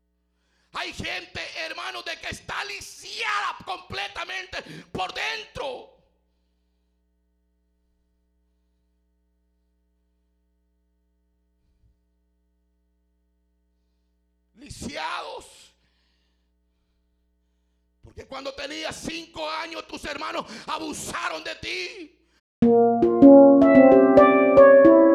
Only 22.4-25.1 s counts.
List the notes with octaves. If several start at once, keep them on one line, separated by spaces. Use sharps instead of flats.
A#3
F4
C#4
E5
C4
G4
D5
C#5
E4